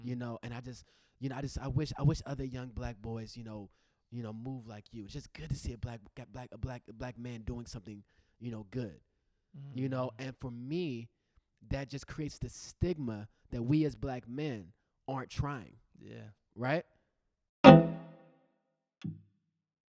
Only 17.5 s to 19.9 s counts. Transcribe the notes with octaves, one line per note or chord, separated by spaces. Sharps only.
E3 G#3 C4 D#4